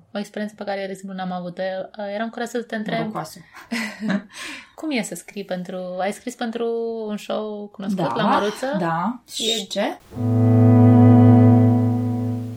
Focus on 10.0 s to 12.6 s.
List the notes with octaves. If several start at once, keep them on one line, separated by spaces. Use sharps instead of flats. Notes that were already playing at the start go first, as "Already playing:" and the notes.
A2 B3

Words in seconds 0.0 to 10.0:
O experiență pe care, de exemplu, n-am avut. Eram curioasă să te întreb. Cum e să scrii pentru... Ai scris pentru un show cunoscut da, la Măruță? Da. Și ce?